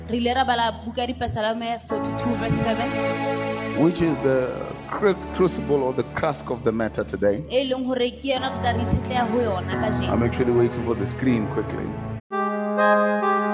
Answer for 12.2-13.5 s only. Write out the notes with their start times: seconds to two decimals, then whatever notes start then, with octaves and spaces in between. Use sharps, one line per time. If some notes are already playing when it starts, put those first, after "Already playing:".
12.32 G#3 G4
12.77 C5 D#5 G#5
13.22 G#3 G4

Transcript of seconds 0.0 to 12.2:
re ile ra bala buka ya dipesalame 42 verse 7 which is the cru- crucible or the crux of the matter today. leng hore ke yona re tla re itshetleha ho yona kajeno I'm actually waiting for the screen quickly.